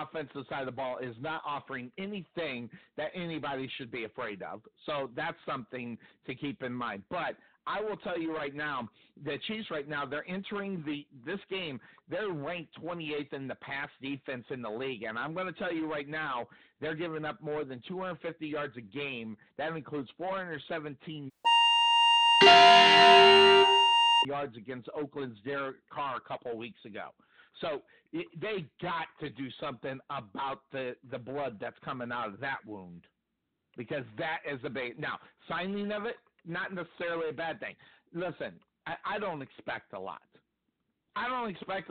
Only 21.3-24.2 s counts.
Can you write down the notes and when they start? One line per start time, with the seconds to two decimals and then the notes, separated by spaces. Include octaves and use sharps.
21.45 A#5
22.42 G4 F5